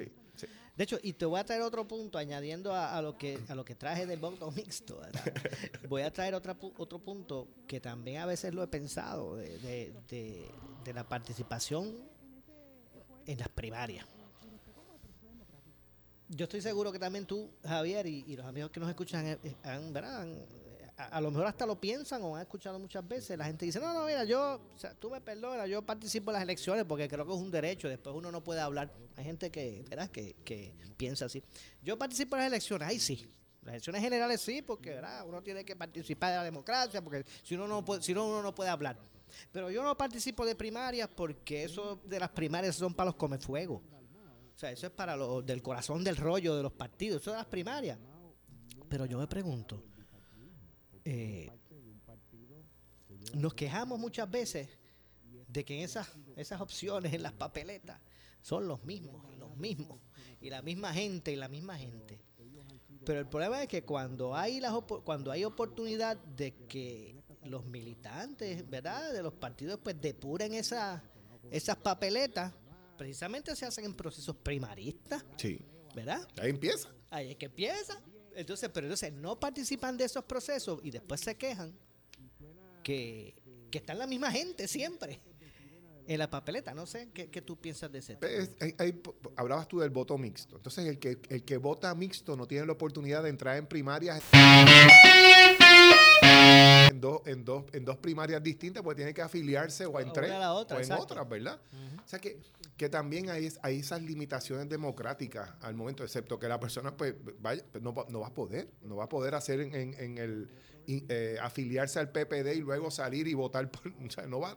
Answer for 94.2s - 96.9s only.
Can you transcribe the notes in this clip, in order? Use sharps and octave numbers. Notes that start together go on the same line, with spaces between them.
C#3
D3
F#5
F#4
F4
D#5
C#3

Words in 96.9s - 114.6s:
en dos, en dos, en dos primarias distintas, porque tiene que afiliarse o en O tres la otra, o en exacto. otras, ¿verdad? O sea que que también hay, hay esas limitaciones democráticas al momento, excepto que la persona pues vaya, pues, no, va- no va a poder, no va a poder hacer en, en- en el in- eh, afiliarse al PPD y luego salir y votar, por- o sea, no va,